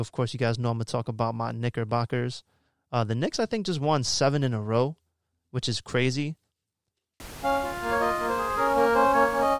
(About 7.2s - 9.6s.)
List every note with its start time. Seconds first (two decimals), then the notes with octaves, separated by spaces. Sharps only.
7.43 C#4 F5
7.63 F4
7.82 A#3
7.91 C#5
8.00 F4 D#5
8.19 A#3
8.29 C5
8.38 G#4
8.57 C#4 A#4
8.76 A#3 A#4
8.95 C#4 C5
9.14 A#3 C#5
9.33 C#4
9.42 D#5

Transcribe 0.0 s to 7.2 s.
Of course, you guys know I'm gonna talk about my Knickerbockers. Uh, the Knicks, I think, just won seven in a row, which is crazy.